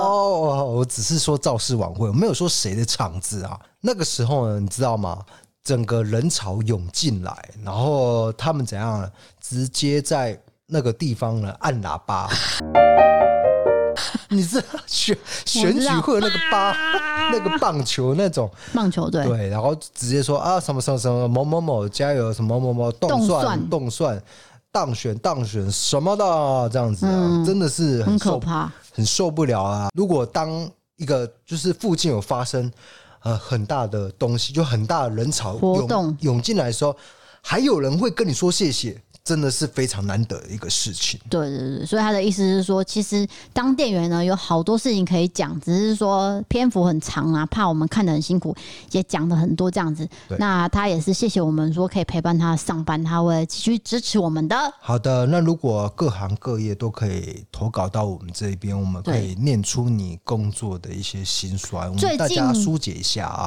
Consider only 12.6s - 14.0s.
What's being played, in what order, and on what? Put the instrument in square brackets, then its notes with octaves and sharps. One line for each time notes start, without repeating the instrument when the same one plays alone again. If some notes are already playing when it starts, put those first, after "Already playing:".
Already playing: [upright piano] D#2
D5 F5
D#5 G5
D5 F5
C5 D#5
A#4 D5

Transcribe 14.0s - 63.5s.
你知道选选举会那个八那个棒球那种棒球队对，然后直接说啊什么什么什么某某某加油什么某某动算动算当选当选什么的这样子啊，真的是很可怕。很受不了啊！如果当一个就是附近有发生呃很大的东西，就很大的人潮活动涌进来的时候，还有人会跟你说谢谢。真的是非常难得的一个事情。对对对，所以他的意思是说，其实当店员呢，有好多事情可以讲，只是说篇幅很长啊，怕我们看得很辛苦，也讲了很多这样子。那他也是谢谢我们说可以陪伴他上班，他会继续支持我们的。好的，那如果各行各业都可以投稿到我们这边，我们可以念出你工作的一些辛酸，我们大家疏解一下啊。